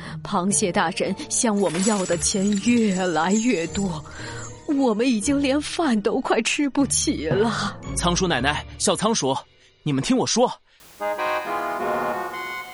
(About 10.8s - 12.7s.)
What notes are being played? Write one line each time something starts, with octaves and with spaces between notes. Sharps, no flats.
G#3 D#4 G#4
D#4 F#4 C5 G5 G#5 B5
E3 G#3 B3 F4
D#2 G#2 B2 G#3 F4 F#4
F3 F#4
F#5 C6